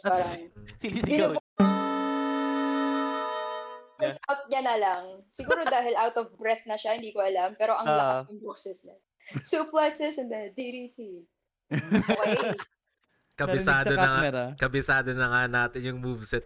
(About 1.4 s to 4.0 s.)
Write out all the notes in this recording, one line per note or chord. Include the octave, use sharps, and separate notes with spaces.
G3 B3 C#4 A4 D#5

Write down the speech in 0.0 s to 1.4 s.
parang Sinisigaw niya.